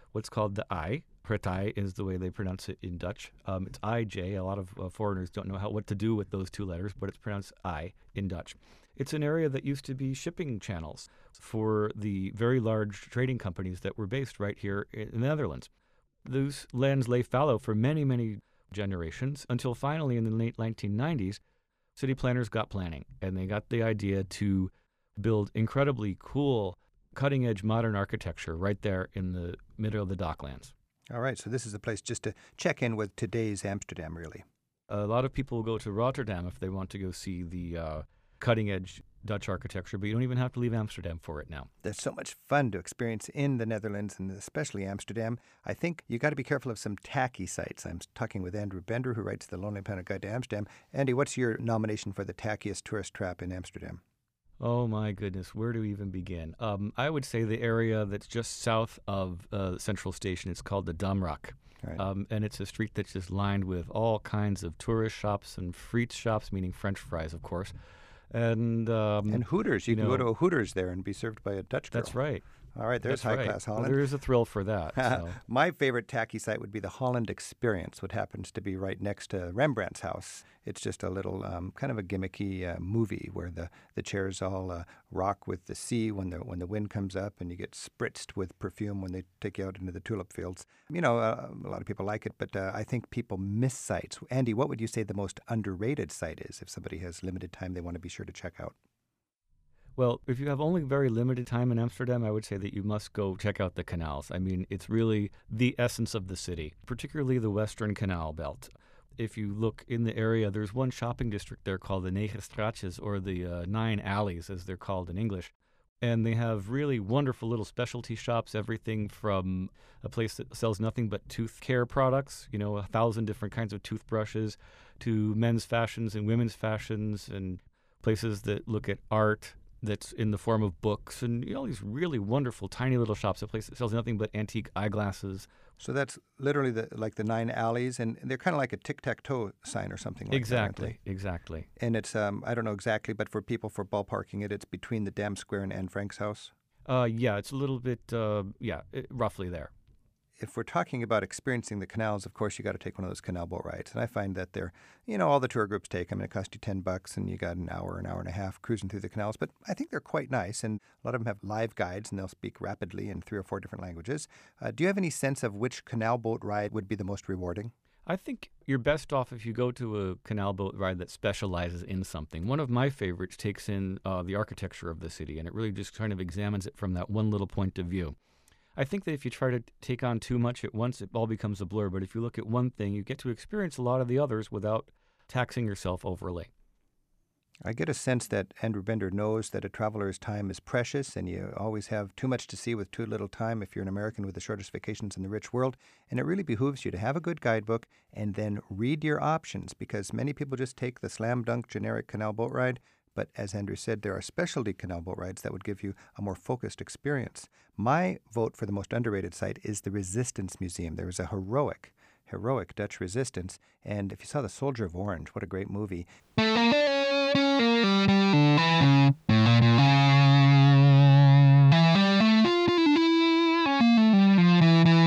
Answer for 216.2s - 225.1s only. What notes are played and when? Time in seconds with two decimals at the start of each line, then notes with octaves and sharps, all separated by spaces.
216.38 A3
216.56 A#3
216.72 D4
216.87 C#4
217.35 C#4
217.59 A#3
217.83 G3
218.08 G3
218.33 D3
218.57 E3
218.81 C#3
219.30 A2
219.46 A#2
219.62 A#2
219.78 C#3
221.72 E3
221.95 G3
222.20 A3
222.45 F4
222.68 F4
222.78 E4
222.86 D4
222.96 E4
223.66 C#4
223.81 A#3
223.97 A3
224.13 G3
224.37 F3
224.61 E3
224.85 E3